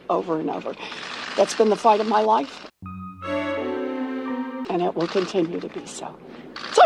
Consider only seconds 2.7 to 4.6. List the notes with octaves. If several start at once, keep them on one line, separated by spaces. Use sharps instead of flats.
F#2 D#6
D4 E4 C#5 C#6 E6
C4 F#4 A4
B3 A#5 D6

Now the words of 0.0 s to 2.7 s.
over and over. That's been the fight of my life,